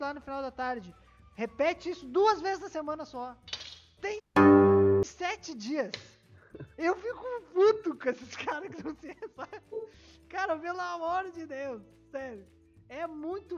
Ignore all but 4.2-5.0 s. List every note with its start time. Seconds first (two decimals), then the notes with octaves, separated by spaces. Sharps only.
4.36 G2 A4 D#5